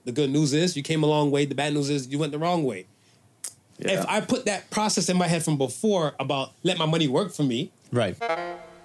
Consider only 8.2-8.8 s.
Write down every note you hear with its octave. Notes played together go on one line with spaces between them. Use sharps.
A#3
E3
F3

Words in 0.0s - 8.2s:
The good news is you came a long way. The bad news is you went the wrong way. Yeah. If I put that process in my head from before about let my money work for me, Right.